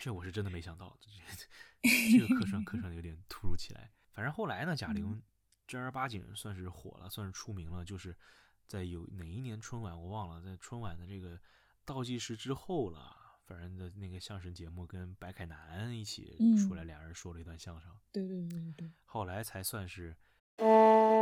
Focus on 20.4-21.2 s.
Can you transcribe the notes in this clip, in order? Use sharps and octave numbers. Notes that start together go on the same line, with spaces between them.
A3